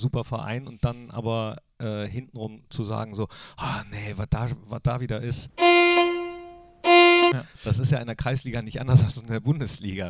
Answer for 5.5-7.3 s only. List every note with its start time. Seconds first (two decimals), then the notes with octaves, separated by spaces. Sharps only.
5.60 F4
6.86 F4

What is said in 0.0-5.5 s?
super Verein und dann aber äh, hintenrum zu sagen so, ah nee, was da, was da wieder ist,